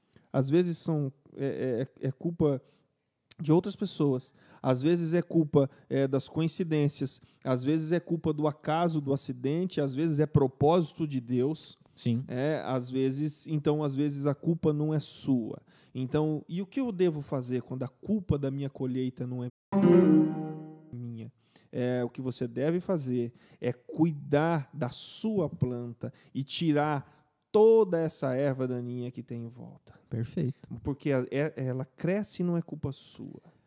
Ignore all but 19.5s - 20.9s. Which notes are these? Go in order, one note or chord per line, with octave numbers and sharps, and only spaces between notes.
G3
F3
F#3
D#3